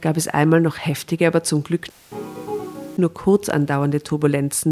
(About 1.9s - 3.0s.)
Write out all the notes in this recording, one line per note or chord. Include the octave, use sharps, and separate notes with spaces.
D#3 F#3 B3 G#4
B4
B4
G#4
F#4
C#4